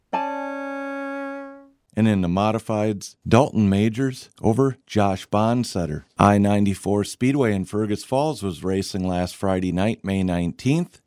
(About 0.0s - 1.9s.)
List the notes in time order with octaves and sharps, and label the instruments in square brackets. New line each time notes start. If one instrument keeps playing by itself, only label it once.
[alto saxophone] C#4 [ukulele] D5 G#5 A5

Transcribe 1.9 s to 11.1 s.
And in the Modifieds, Dalton Majors over Josh Bondsetter. I 94 Speedway in Fergus Falls was racing last Friday night, May 19th.